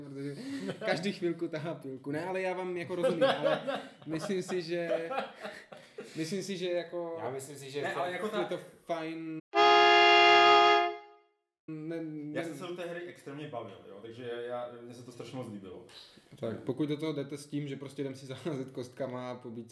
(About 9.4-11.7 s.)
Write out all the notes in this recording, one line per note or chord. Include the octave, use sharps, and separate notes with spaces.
F4 G#4